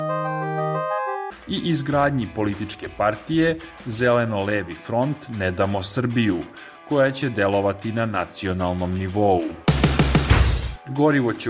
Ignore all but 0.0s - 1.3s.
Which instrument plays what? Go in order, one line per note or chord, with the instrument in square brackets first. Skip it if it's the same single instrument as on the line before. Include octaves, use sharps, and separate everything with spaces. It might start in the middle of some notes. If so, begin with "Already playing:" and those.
Already playing: [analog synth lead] D#3 [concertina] D#5
[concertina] C5
G5
G4
D#5
C5
G#5
G4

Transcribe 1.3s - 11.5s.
i izgradnji političke partije Zeleno-levi front Ne damo Srbiju, koja će delovati na nacionalnom nivou. Gorivo će